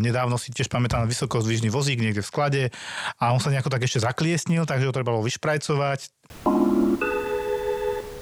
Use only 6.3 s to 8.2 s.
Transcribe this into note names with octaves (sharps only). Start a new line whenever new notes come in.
G#3 B3 C#4 D4 E4 F4
G#4 B4 A5